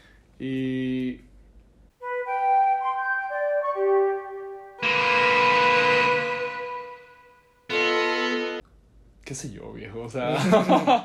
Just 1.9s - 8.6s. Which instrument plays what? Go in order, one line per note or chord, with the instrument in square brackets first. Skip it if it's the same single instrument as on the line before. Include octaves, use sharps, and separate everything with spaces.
[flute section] B4
G5
C6
G6
G5
D5
C#6
G4
[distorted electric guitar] D3 A#3 [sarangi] B4
[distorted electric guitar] B3 [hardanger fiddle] F4 D#5 [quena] A4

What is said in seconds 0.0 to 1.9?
Y